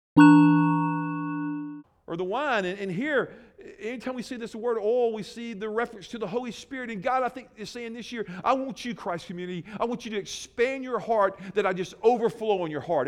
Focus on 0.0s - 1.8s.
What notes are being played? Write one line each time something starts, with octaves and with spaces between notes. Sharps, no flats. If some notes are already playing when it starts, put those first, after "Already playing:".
E3 D4 A#5 C#6 F#6 E7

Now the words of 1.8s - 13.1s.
or the wine. And, and here, anytime we see this word oil, we see the reference to the Holy Spirit. And God, I think, is saying this year, I want you, Christ community, I want you to expand your heart that I just overflow in your heart.